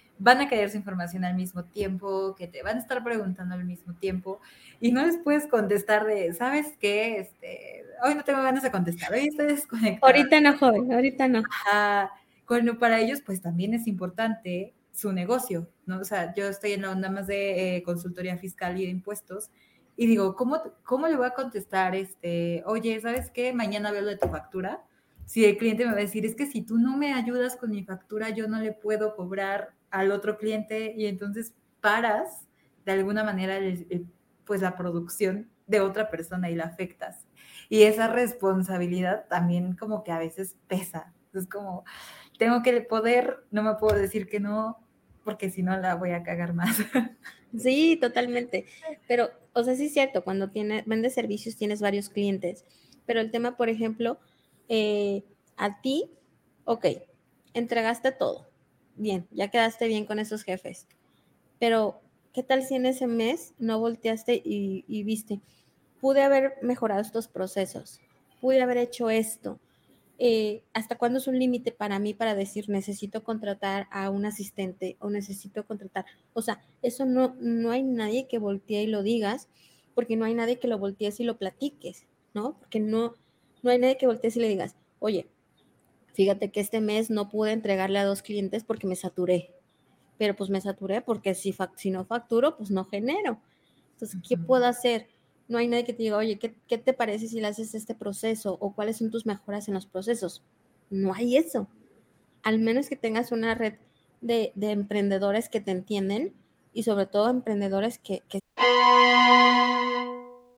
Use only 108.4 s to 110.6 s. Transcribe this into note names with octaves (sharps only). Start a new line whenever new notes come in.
B3 B5 C6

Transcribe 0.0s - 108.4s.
van a su información al mismo tiempo, que te van a estar preguntando al mismo tiempo y no les puedes contestar de, ¿sabes qué? Este, hoy no tengo ganas de contestar, hoy estoy. Ahorita no, joven, ahorita no. Bueno, para ellos pues también es importante su negocio, ¿no? O sea, yo estoy en la onda más de eh, consultoría fiscal y de impuestos y digo, ¿cómo, ¿cómo le voy a contestar? Este, oye, ¿sabes qué? Mañana veo lo de tu factura. Si el cliente me va a decir, es que si tú no me ayudas con mi factura, yo no le puedo cobrar al otro cliente y entonces paras de alguna manera pues la producción de otra persona y la afectas. Y esa responsabilidad también como que a veces pesa. Es como, tengo que poder, no me puedo decir que no, porque si no la voy a cagar más. Sí, totalmente. Pero, o sea, sí es cierto, cuando tiene, vendes servicios tienes varios clientes, pero el tema, por ejemplo, eh, a ti, ok, entregaste todo, bien, ya quedaste bien con esos jefes. Pero, ¿qué tal si en ese mes no volteaste y, viste, pude haber mejorado estos procesos, pude haber hecho esto? Eh, ¿Hasta cuándo es un límite para mí para decir necesito contratar a un asistente o necesito contratar? O sea, eso no, no hay nadie que voltee y lo digas, porque no hay nadie que lo voltees y lo platiques, ¿no? Porque no, no hay nadie que voltees y le digas, oye, Fíjate que este mes no pude entregarle a dos clientes porque me saturé. Pero pues me saturé porque si, si no facturo, pues no genero. Entonces, ¿qué puedo hacer? No hay nadie que te diga, oye, ¿qué, ¿qué, te parece si le haces este proceso? ¿O cuáles son tus mejoras en los procesos? No hay eso. Al menos que tengas una red de, de emprendedores que te entienden y sobre todo emprendedores que, que,